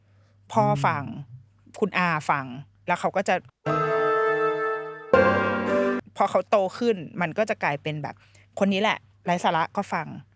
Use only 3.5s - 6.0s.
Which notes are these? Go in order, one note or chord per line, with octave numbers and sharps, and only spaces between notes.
D#3 A4 E5 D#6
G2 B2 A#3 C5 F6 E7
D3 G3 B3 D4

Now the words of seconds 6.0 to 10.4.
พอเขาโตขึ้น มันก็จะกลายเป็นแบบคนนี้แหละไร้สาระก็ฟัง